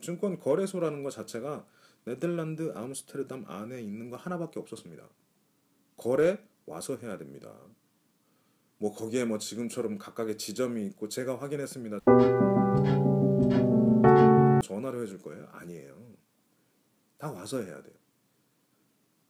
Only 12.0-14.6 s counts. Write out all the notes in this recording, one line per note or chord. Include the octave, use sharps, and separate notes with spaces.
B2 G4 B4
B2
G3
G3
C#3
C#3
G3
G3
B2
B2
A3
A3
C#3 F#4 A4
A3
C#3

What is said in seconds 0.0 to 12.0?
증권 거래소라는 것 자체가 네덜란드 암스테르담 안에 있는 거 하나밖에 없었습니다. 거래 와서 해야 됩니다. 뭐 거기에 뭐 지금처럼 각각의 지점이 있고 제가 확인했습니다.